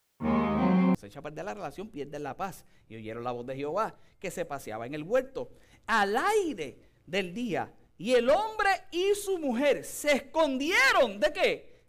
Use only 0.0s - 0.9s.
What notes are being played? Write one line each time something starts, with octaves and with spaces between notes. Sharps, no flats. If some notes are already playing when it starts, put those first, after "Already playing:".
D#2 G#3
F#3 C4